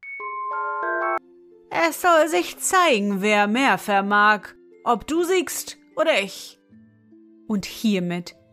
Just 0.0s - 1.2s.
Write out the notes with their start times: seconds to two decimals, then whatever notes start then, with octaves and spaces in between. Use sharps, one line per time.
0.03 C#7
0.20 G#4 C6
0.51 D5 A5 C6 F6
0.82 F4 A#4 E5 G6 G#6
1.01 G5 A5 C#6 E6 C#7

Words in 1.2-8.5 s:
Es soll sich zeigen, wer mehr vermag, ob du siegst oder ich. Und hiermit